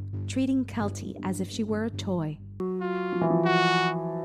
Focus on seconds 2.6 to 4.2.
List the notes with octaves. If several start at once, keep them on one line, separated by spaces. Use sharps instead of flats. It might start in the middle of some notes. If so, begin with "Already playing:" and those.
Already playing: F#3
F4
F3
E3
F3
F#4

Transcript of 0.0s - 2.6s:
Treating Keltie as if she were a toy,